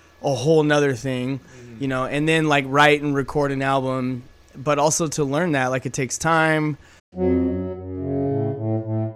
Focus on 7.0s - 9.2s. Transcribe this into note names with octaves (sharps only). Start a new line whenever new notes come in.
F2 F#3
F#2
F#2
C#3
A2
A2
A2